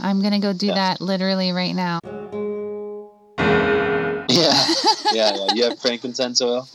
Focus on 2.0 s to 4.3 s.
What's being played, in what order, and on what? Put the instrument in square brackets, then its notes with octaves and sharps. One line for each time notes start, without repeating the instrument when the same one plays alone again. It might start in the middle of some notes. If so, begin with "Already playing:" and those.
[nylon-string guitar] D2 F#3 G#3
G#3
[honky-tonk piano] F#1 B1 E2 [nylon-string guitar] G#3 A#3 C4